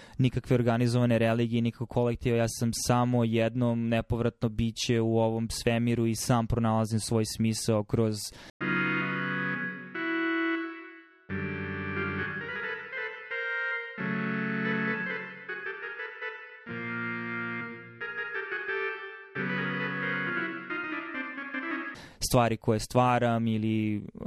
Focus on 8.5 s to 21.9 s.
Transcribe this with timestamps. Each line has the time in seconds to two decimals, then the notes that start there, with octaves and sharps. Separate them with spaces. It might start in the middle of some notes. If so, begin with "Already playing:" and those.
8.61 C#3 F#3 B3 D#4 F4
9.95 E4 F#4
11.29 F#2 D3 G3
11.96 F4 G4
12.19 F#4 G#4
12.41 A#4
12.48 B4
12.55 G#4 A#4
12.63 A4 B4
12.92 C5
12.97 A4 B4
13.31 A#4 C5
13.98 C#3 F#3 A3
14.65 A4 B4
14.87 A4 B4
15.06 C5
15.10 A4 B4
15.49 F#4 G#4
15.66 G4 A4
15.82 G#4 A#4
15.99 A4 B4
16.22 A4 B4
16.66 A#2 F3 A#3
18.01 G#4 A#4
18.18 G#4 A#4
18.34 G4 A4
18.51 F#4 G#4
18.68 G4 A4
19.35 C#3 F#3 B3 G4 A4
19.50 B4
19.58 G#4 A#4
19.80 A4 B4
20.02 A#4 C5
20.26 F4
20.36 E4 F#4
20.70 D#4 F4
20.84 D#4
20.92 D4 E4
21.14 C4 D4
21.37 C#4
21.54 C4 D4
21.63 E4
21.71 C#4 D#4